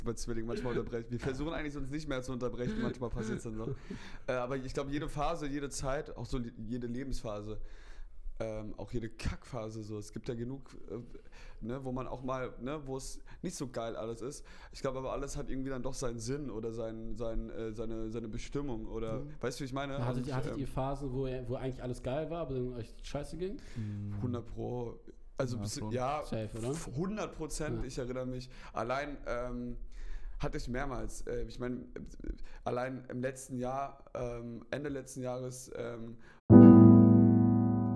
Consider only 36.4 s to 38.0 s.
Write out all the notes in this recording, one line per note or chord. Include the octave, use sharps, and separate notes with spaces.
A2 G3 B3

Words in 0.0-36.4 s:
bei Zwilling manchmal unterbrechen. Wir versuchen eigentlich uns nicht mehr zu unterbrechen, manchmal passiert es dann noch. Äh, aber ich glaube, jede Phase, jede Zeit, auch so jede Lebensphase, ähm, auch jede Kackphase so. Es gibt ja genug, äh, ne, wo man auch mal, ne, wo es nicht so geil alles ist. Ich glaube aber alles hat irgendwie dann doch seinen Sinn oder sein, sein, äh, seine, seine Bestimmung oder, weißt du, wie ich meine? Hattet, Und, ihr- hattet ähm, ihr Phasen, wo, wo eigentlich alles geil war, aber dann euch scheiße ging? 100 Pro. Also Ja, bis- schon. ja, Safe, oder? 100 Prozent. Ja. Ich erinnere mich. Allein ähm, hatte ich mehrmals. Äh, ich meine, allein im letzten Jahr, ähm, Ende letzten Jahres, ähm,